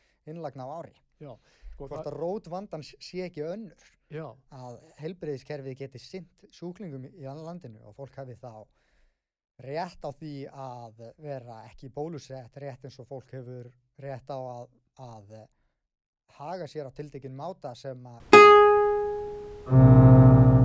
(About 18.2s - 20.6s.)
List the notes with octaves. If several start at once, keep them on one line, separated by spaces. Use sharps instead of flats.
G#4
A#1 C3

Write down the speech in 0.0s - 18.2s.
innlagna á ári. Já sko, hvort að rót vandan sé ekki önnur. Já. að helbreyðiskerfið geti sint sjúklingum í annan landinu og fólk hafi þá rétt á því að vera ekki bólusett rétt eins og fólk hefur rétt á að, að haga sér á tildekinn máta sem